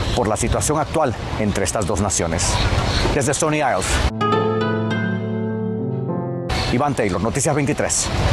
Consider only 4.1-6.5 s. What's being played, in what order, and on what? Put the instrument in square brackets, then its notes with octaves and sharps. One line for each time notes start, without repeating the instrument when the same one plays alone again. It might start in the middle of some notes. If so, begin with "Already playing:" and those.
Already playing: [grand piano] A2
[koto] G#4
[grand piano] F3 [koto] A4
[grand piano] A2 [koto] B4
[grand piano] F#3 [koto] C5
[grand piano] A3
F#3
C3
F3